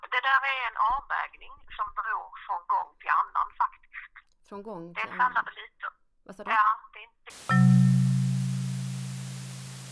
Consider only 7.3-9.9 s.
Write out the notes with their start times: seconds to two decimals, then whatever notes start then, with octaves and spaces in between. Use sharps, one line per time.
7.49 C3 F#3